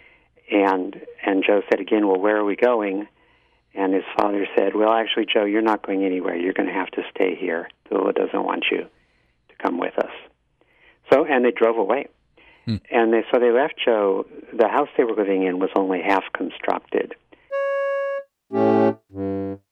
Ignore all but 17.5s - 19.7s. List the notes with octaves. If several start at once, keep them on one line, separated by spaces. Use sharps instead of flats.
C#5
A2 A3 C#4 G4
G2